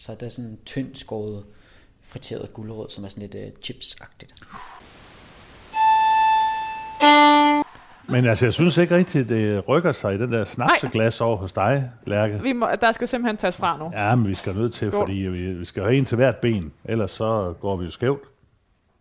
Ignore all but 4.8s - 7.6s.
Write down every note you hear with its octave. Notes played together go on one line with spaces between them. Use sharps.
A5
D4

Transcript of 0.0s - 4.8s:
Så det er sådan en tynd skåret friteret gulerod, som er sådan lidt øh, chipsagtigt.